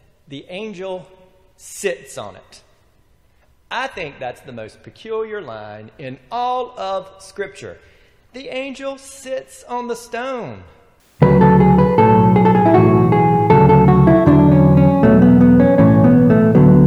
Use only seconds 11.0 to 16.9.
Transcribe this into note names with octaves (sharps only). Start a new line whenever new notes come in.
D2 C#3 F#3 B4
A4
G#4
B4
B1 A2 F#3 A4
G#4
A4
G#4
E4
B1 A2 E3 F#4
G#4
D2 C#3 F#3 A4
A4
F#4
E4
E2 D3 F#3 D4
C#4
C#4
E2 B2 F#3 A3
B3
B3
C#4
B1 A2 E3 C#4
B3
A3
D2 D3 F#3 B3